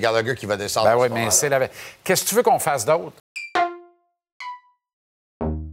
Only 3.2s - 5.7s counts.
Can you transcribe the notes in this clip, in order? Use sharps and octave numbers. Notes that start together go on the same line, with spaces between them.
D7
F4
B5
D#2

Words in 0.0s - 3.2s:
Gallagher qui va descendre. Ben oui, mais c'est la... Qu'est-ce que tu veux qu'on fasse d'autre?